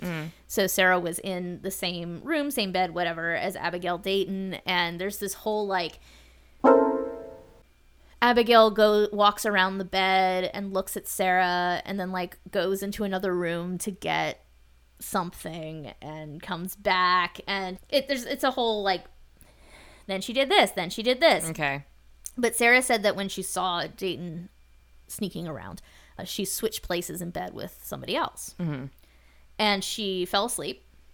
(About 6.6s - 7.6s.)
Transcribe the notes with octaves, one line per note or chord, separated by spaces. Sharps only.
C4 C#4 E4 A4 A#4 C5